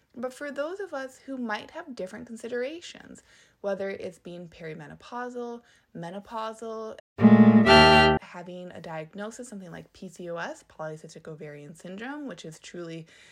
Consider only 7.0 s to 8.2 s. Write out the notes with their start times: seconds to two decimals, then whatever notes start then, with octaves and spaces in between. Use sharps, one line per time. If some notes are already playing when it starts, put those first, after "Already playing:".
7.18 A#2 G#3 A3
7.66 D#2 G4 E5 G5 A5 F6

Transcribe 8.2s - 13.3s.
having a diagnosis, something like PCOS, polycystic ovarian syndrome, which is truly